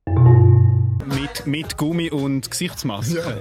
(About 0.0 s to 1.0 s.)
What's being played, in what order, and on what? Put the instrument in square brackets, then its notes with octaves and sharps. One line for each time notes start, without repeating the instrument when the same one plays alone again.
[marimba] F#2
B2
G2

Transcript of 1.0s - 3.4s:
Mit, mit Gummi und Gesichtsmaske.